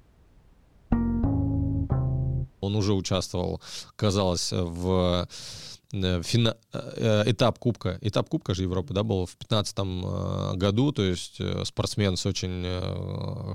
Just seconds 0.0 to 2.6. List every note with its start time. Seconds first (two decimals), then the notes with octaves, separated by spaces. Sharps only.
0.92 F1 A#3
1.23 E1 D#2 G#2 C#4
1.90 D#1 C3